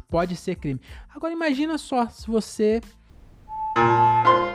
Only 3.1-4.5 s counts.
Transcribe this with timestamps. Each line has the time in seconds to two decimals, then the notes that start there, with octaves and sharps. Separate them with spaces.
3.48 A5
3.76 A#2 G#5
3.87 A5
4.25 F4 C5 C6